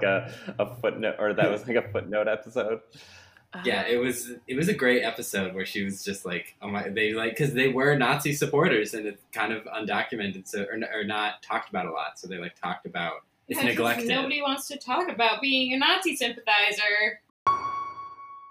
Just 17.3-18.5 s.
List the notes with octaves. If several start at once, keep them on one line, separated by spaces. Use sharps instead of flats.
C#6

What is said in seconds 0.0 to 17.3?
a, a footnote, or that was like a footnote episode. Uh-huh. yeah, it was it was a great episode where she was just like, oh my, they like because they were Nazi supporters and it's kind of undocumented, so or, or not talked about a lot. So they like talked about it's Yeah, 'cause neglected. Nobody wants to talk about being a Nazi sympathizer.